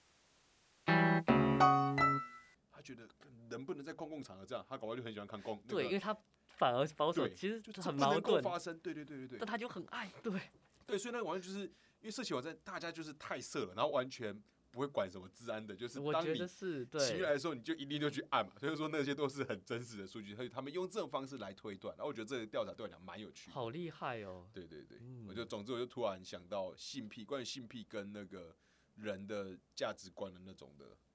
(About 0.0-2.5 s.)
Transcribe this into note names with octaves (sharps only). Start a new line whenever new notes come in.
E3 F#3 G3
D2 C#3
F#5 C#6 D#6
E6 B6